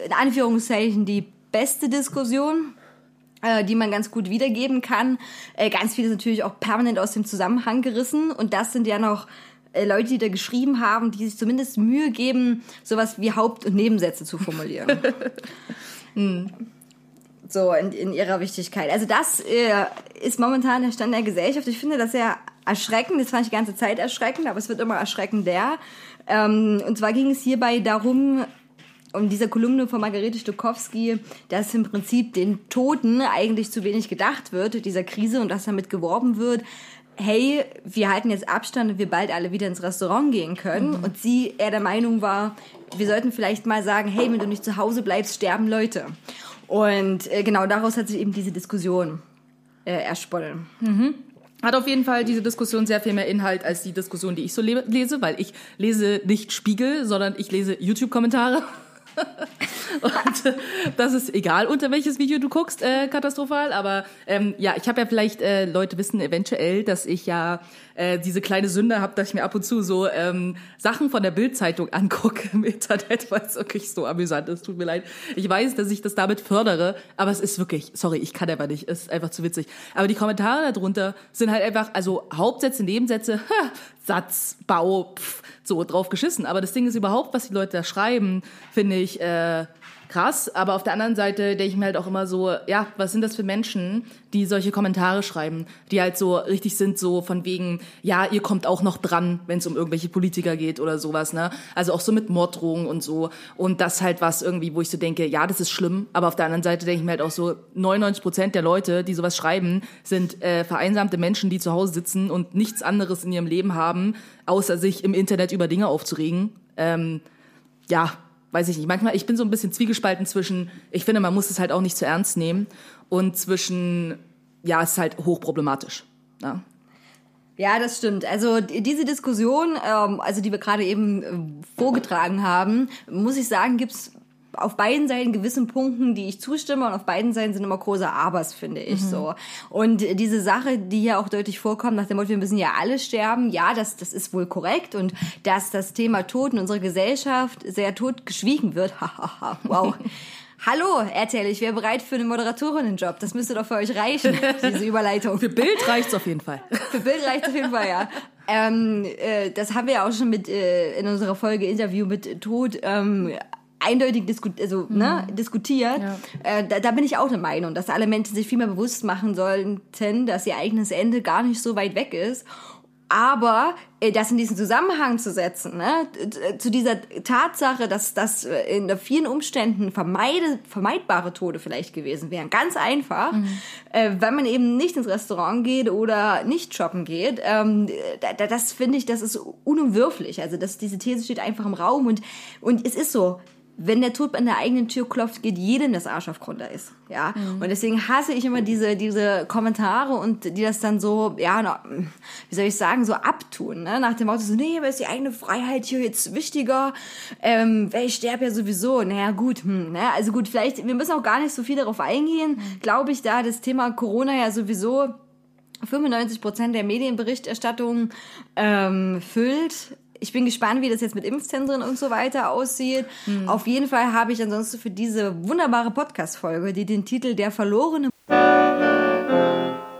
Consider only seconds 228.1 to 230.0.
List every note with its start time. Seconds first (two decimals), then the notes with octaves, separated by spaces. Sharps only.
228.29 A2 F#3 B3 D4
228.78 A2 F#3 A#3 D4
229.28 C3 F3 G#3 C4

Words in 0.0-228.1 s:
Anführungszeichen, die beste Diskussion äh, die man ganz gut wiedergeben kann. Äh, ganz viel ist natürlich auch permanent aus dem Zusammenhang gerissen. Und das sind ja noch äh, Leute, die da geschrieben haben, die sich zumindest Mühe geben, sowas wie Haupt- und Nebensätze zu formulieren. So, in, in ihrer Wichtigkeit. Also das äh, ist momentan der Stand der Gesellschaft. Ich finde das sehr erschreckend. Das fand ich die ganze Zeit erschreckend, aber es wird immer erschreckender. Ähm, und zwar ging es hierbei darum, um dieser Kolumne von Margarete Stokowski, dass im Prinzip den Toten eigentlich zu wenig gedacht wird, dieser Krise, und dass damit geworben wird, hey, wir halten jetzt Abstand und wir bald alle wieder ins Restaurant gehen können. Und sie eher der Meinung war, wir sollten vielleicht mal sagen, hey, wenn du nicht zu Hause bleibst, sterben Leute. Und äh, genau daraus hat sich eben diese Diskussion äh, ersponnen. Hat auf jeden Fall diese Diskussion sehr viel mehr Inhalt als die Diskussion, die ich so le lese, weil ich lese nicht Spiegel, sondern ich lese YouTube-Kommentare. Und äh, das ist egal, unter welches Video du guckst, äh, katastrophal. Aber ähm, ja, ich habe ja vielleicht, äh, Leute wissen eventuell, dass ich ja äh, diese kleine Sünde habe, dass ich mir ab und zu so ähm, Sachen von der Bildzeitung angucke im Internet, weil es wirklich so amüsant ist. Tut mir leid. Ich weiß, dass ich das damit fördere, aber es ist wirklich, sorry, ich kann einfach nicht. Es ist einfach zu witzig. Aber die Kommentare darunter sind halt einfach, also Hauptsätze, Nebensätze, ha, Satz, Bau, pff, so drauf geschissen. Aber das Ding ist überhaupt, was die Leute da schreiben, finde ich äh, krass. Aber auf der anderen Seite denke ich mir halt auch immer so, ja, was sind das für Menschen, die solche Kommentare schreiben, die halt so richtig sind, so von wegen, ja, ihr kommt auch noch dran, wenn es um irgendwelche Politiker geht oder sowas, ne? Also auch so mit Morddrohungen und so. Und das halt was irgendwie, wo ich so denke, ja, das ist schlimm. Aber auf der anderen Seite denke ich mir halt auch so, 99 Prozent der Leute, die sowas schreiben, sind äh, vereinsamte Menschen, die zu Hause sitzen und nichts anderes in ihrem Leben haben, außer sich im Internet über Dinge aufzuregen. Ähm, ja, weiß ich nicht. Manchmal, ich bin so ein bisschen zwiegespalten zwischen, ich finde, man muss es halt auch nicht zu ernst nehmen und zwischen, ja, es ist halt hochproblematisch. Ja. Ja, das stimmt. Also die- diese Diskussion, ähm, also die wir gerade eben äh, vorgetragen haben, muss ich sagen, gibt's auf beiden Seiten gewissen Punkten, die ich zustimme und auf beiden Seiten sind immer große Abers, finde ich so. Und diese Sache, die hier auch deutlich vorkommt, nach dem Motto, wir müssen ja alle sterben, ja, das, das ist wohl korrekt und dass das Thema Tod in unserer Gesellschaft sehr tot geschwiegen wird, hahaha, wow. Hallo, RTL, ich wäre bereit für einen Moderatorinnenjob. Das müsste doch für euch reichen, diese Überleitung. Für Bild reicht's auf jeden Fall. Für Bild reicht auf jeden Fall, ja. Ähm, äh, das haben wir ja auch schon mit äh, in unserer Folge Interview mit Tod ähm, eindeutig disku also, ne, diskutiert. Ja. Äh, da, da bin ich auch der Meinung, dass alle Menschen sich viel mehr bewusst machen sollten, dass ihr eigenes Ende gar nicht so weit weg ist. Aber äh, das in diesen Zusammenhang zu setzen, ne, zu dieser Tatsache, dass das äh, in vielen Umständen vermeide, vermeidbare Tode vielleicht gewesen wären, ganz einfach, äh, wenn man eben nicht ins Restaurant geht oder nicht shoppen geht, ähm, da, das finde ich, das ist unumwürflich. Also das, diese These steht einfach im Raum und, und es ist so, wenn der Tod an der eigenen Tür klopft, geht jedem das Arsch auf Grundeis. Ja. Und deswegen hasse ich immer diese, diese Kommentare und die das dann so, ja, wie soll ich sagen, so abtun, ne? Nach dem Motto so, nee, aber ist die eigene Freiheit hier jetzt wichtiger? Ähm, weil ich sterbe ja sowieso. Naja, gut, hm, ne? Also gut, vielleicht, wir müssen auch gar nicht so viel darauf eingehen. Glaube ich, da das Thema Corona ja sowieso 95 Prozent der Medienberichterstattung ähm, füllt. Ich bin gespannt, wie das jetzt mit Impfzentren und so weiter aussieht. Auf jeden Fall habe ich ansonsten für diese wunderbare Podcast-Folge, die den Titel Der verlorene